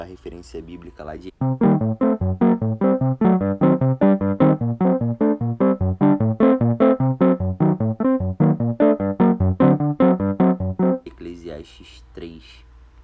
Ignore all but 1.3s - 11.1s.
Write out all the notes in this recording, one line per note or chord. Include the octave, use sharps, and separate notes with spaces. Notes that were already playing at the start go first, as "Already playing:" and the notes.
C3
D#3 G3 A#3
A2
A3 C4
F#2
F#3 A#3
A2
G3 C4
C3
F#3 A3
G2
D#3 F#3 C4
C3
G3 D4
G2
D#3 G3 C4
A#2
F#3 C4
A#2
A3 D4
A#2
G3 C4
F#2
D3 G3 D4
A2
A3 C4
A#2
A3 C4
C3
F#3 C4
F#2
D#3 F#3
A2
A3
C4
F#2
D#3 F#3 A#3
A#2
A3 D4
G2
F#3 A#3
F#2
D3 F#3 C4
D3
F#3 C4
G2
F#3 C4
F#2
F#3 C4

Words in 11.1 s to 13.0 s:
Eclesiastes 3,